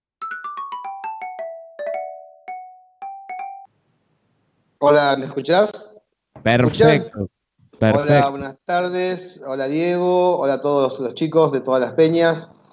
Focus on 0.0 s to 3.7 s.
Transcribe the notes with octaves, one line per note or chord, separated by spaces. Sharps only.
E6
F#6
D6
C#6
B5
G5
A5
F#5
E5
D5
E5
F#5
F#5
G5
F#5
G5